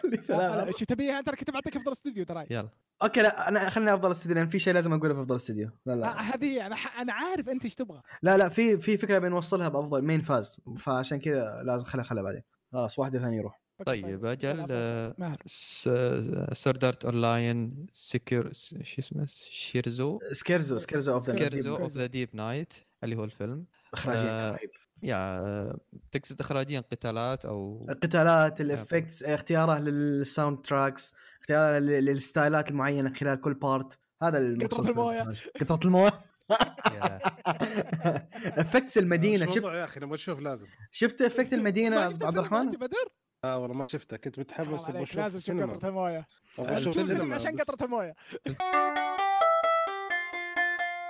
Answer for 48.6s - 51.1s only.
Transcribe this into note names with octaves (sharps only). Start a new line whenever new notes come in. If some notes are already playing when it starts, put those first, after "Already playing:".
Already playing: F#4
D4
F#4
G4
E5
E5
G4
F4
F4
F4
F4